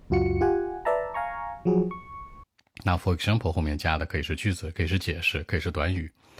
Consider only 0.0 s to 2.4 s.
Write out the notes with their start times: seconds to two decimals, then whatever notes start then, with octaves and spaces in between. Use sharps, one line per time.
0.10 C#2 F#2 F4 F#4 C#7
0.41 F4 G4 F#5 G#5
0.85 B4 D5 E5 A5 A#5
1.14 F5 G#5 A#5 C#6
1.65 F3 F#3 F#4 G#4
1.91 C#6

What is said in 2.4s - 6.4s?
那 for example 后面加的可以是句子，可以是解释，可以是短语。